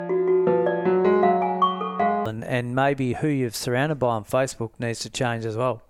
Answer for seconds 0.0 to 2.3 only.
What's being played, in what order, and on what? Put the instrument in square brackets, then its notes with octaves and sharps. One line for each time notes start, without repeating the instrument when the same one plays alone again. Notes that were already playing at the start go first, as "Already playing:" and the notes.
Already playing: [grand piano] F3 [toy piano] D5
[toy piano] F#4
F#4
[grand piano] F3 [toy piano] B4
[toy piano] D5
[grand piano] F#3 [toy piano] F#4
[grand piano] G#3 [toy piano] F#4
[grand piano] F#3 [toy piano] F5
[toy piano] G#5
C#6
A4
[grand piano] G#3 [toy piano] F5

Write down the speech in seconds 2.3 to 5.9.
And and maybe who you've surrounded by on Facebook needs to change as well.